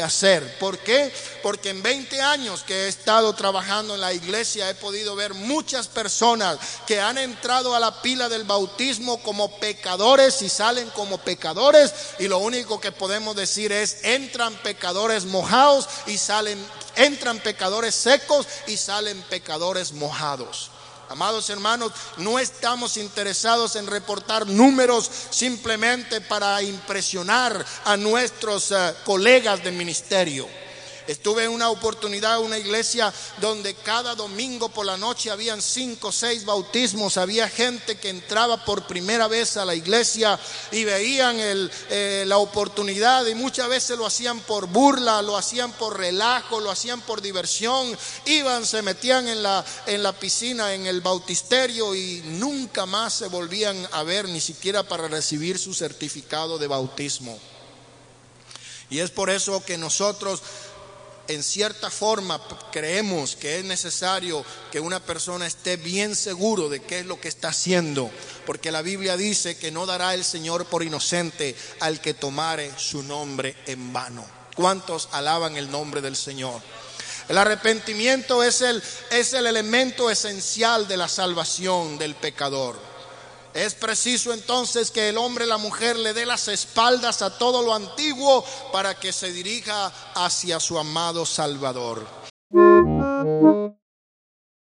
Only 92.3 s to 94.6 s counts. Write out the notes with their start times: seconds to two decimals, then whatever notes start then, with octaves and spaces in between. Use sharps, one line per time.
92.53 G#3 F4
92.76 D#2
92.97 C#4
93.19 D#3
93.40 G#3 D#4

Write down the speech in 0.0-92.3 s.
hacer. ¿Por qué? Porque en 20 años que he estado trabajando en la iglesia he podido ver muchas personas que han entrado a la pila del bautismo como pecadores y salen como pecadores y lo único que podemos decir es entran pecadores mojados y salen entran pecadores secos y salen pecadores mojados. Amados hermanos, no estamos interesados en reportar números simplemente para impresionar a nuestros eh, colegas de ministerio. Estuve en una oportunidad una iglesia donde cada domingo por la noche habían cinco o seis bautismos. Había gente que entraba por primera vez a la iglesia y veían eh, la oportunidad y muchas veces lo hacían por burla, lo hacían por relajo, lo hacían por diversión. Iban, se metían en la, en la piscina, en el bautisterio y nunca más se volvían a ver ni siquiera para recibir su certificado de bautismo. Y es por eso que nosotros en cierta forma creemos que es necesario que una persona esté bien seguro de qué es lo que está haciendo, porque la Biblia dice que no dará el Señor por inocente al que tomare su nombre en vano. ¿Cuántos alaban el nombre del Señor? El arrepentimiento es el, es el elemento esencial de la salvación del pecador. Es preciso entonces que el hombre y la mujer le dé las espaldas a todo lo antiguo para que se dirija hacia su amado Salvador.